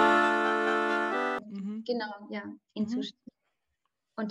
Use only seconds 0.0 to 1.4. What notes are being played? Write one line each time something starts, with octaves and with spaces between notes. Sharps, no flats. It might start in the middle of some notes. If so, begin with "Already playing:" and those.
Already playing: A3 D4 F4 A4
A5
G5
G5
F5
B3 D4 G4 E5